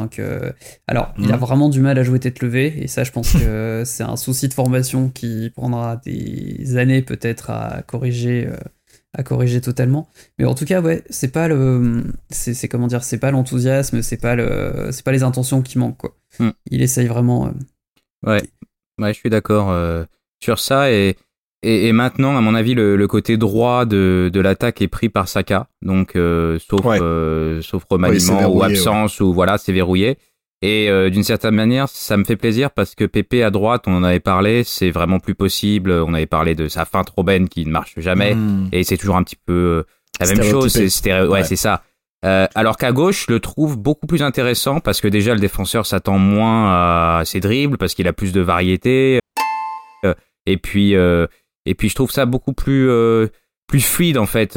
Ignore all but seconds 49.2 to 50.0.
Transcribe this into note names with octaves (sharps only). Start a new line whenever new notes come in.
A5 C6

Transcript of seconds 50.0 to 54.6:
euh, et puis, euh, et puis je trouve ça beaucoup plus euh, plus fluide en fait.